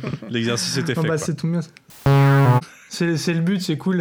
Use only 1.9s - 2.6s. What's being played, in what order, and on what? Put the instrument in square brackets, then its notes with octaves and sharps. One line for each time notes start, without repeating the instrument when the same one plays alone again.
[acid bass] C#3
B2